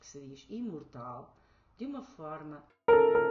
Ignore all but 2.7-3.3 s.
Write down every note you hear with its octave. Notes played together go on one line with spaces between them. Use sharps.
A#4
A4
A#4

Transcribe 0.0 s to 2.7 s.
que se diz imortal, de uma forma